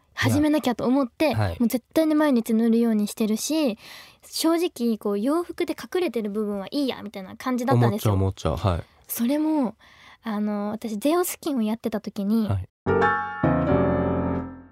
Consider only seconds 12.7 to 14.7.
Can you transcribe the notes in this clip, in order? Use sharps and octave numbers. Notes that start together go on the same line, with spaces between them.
F#1 F#2 G4 A4 A#4
G#5 C#6 E6 F6 G6 A6
E2 C#3 E3 C5 D#5
F1 C3 F#3 C#4 D5